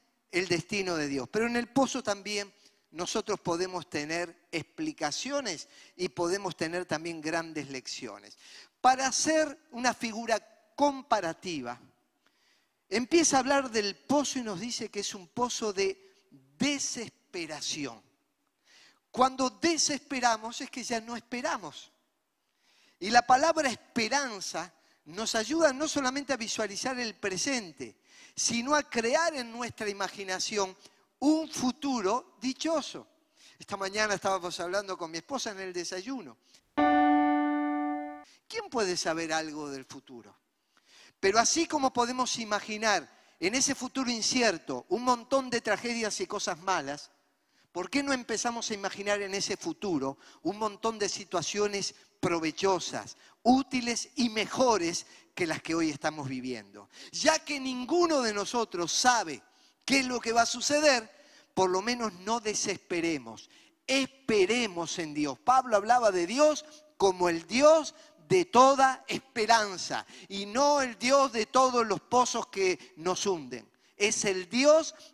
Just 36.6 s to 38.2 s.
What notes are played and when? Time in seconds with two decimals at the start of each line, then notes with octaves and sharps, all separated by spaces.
36.78 D4 F#5